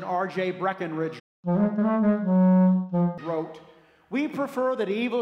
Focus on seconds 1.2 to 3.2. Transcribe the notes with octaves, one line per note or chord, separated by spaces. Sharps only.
F3
G#3
G#3
A3
G#3
F#3
F3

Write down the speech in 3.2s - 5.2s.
wrote, We prefer that evil